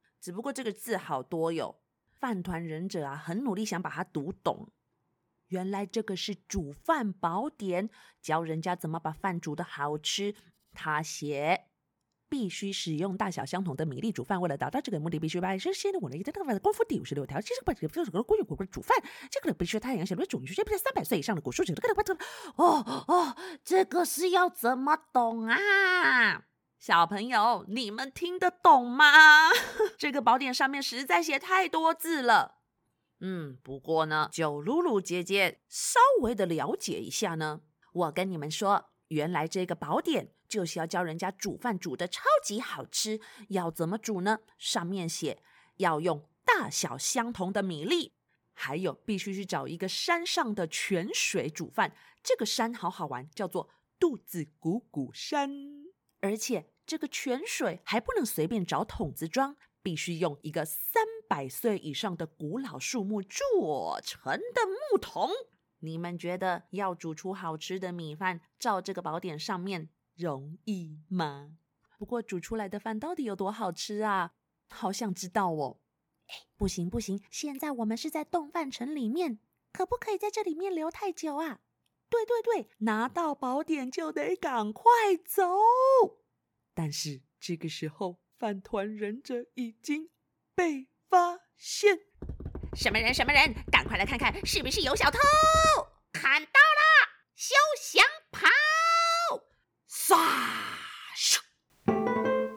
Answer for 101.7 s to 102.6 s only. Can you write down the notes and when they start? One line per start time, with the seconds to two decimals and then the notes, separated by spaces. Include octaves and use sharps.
101.88 A3 G4
102.07 B4
102.16 A3
102.25 C5